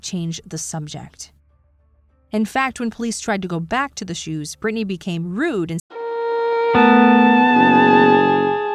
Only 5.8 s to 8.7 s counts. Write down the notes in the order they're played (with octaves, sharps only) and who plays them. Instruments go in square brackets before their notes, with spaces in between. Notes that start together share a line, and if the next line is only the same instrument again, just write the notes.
[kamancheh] A#4
[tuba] A3 [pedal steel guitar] B3 [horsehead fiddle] A5
[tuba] F#1 [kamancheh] G#4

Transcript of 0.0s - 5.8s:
change the subject. In fact, when police tried to go back to the shoes, Brittany became rude and